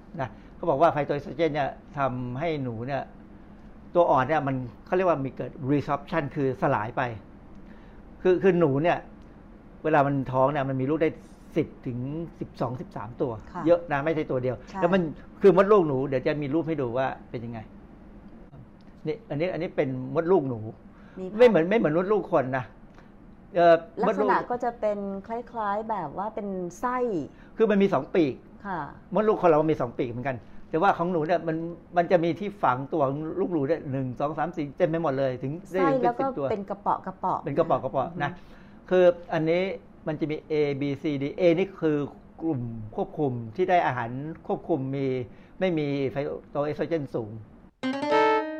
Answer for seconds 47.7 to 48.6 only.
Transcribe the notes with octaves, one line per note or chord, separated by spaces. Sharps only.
C4
C#4
D4
D#4 A4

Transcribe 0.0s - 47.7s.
นะเขาบอกว่าไฟโตเอสโตรเจนเนี่ยทำให้หนูเนี่ยตัวอ่อนเนี่ยมัน เขาเรียกว่ามีเกิด resorption คือสลายไป คือคือหนูเนี่ยเวลามันท้องเนี่ยมันมีลูกได้สิบถึงสิบสองสิบสามตัวเยอะนะไม่ใช่ตัวเดียวแล้วมันคือมดลูกหนูเดี๋ยวจะมีรูปให้ดูว่าเป็นยังไงนี่อันนี้อันนี้เป็นมดลูกหนูไม่เหมือนไม่เหมือนมดลูกคนนะลักษณะก็จะเป็นคล้ายๆแบบว่าเป็นไส้คือมันมีสองปีกมดลูกคนเรามีสองปีกเหมือนกันแต่ว่าของหนูเนี่ยมันมันจะมีที่ฝังตัวลูกหนูเนี่ยหนึ่งสองสามสี่เต็มไปหมดเลยถึงได้ถึงเป็นสิบตัว เป็นกระเปาะกระเปาะเป็นกระเปาะกระเปาะนะคืออันนี้ มันจะมี A B C D A นี่คือ กลุ่มควบคุมที่ได้อาหารควบคุมมีไม่มีไฟโตเอสโตรเจนสูง